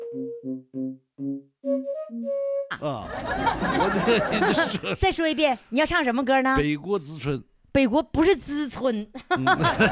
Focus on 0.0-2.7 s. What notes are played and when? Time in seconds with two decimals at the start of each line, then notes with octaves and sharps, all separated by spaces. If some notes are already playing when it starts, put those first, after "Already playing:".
Already playing: A#4
0.13 C3
0.44 C3
0.74 C3
1.18 C#3
1.64 C4 C#5
1.84 C#5
1.94 D#5
2.09 A#3
2.23 C#5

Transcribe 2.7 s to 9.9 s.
啊，我 再说一遍，你要唱什么歌呢？北国之春，北国不是之春，